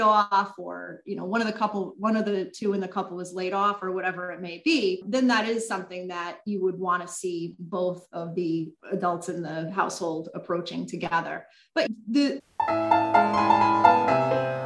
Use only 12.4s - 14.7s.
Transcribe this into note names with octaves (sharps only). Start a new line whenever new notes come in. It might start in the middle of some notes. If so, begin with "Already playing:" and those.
A5
A2 E5 G#5
A2 F5 A5
G#3 F5 A5
C6
A2 G#5 B5
A5
A2 G#5 B5
B3 F5 A5
C3 E5 G#5
C4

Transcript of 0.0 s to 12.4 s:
off, or you know, one of the couple, one of the two in the couple was laid off, or whatever it may be. Then that is something that you would want to see both of the adults in the household approaching together. But the